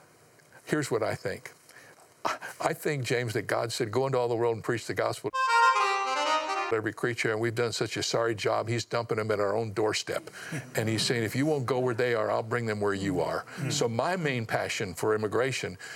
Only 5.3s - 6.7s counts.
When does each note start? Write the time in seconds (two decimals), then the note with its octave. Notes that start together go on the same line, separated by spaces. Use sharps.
5.34 C5
5.48 A#4
5.62 C5
5.76 G#4
5.80 G4
6.06 C4
6.16 D4
6.26 D#4
6.49 G4
6.56 F4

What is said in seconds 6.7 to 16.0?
to every creature, and we've done such a sorry job. He's dumping them at our own doorstep. and He's saying, if you won't go where they are, I'll bring them where you are. Mm-hmm. So, my main passion for immigration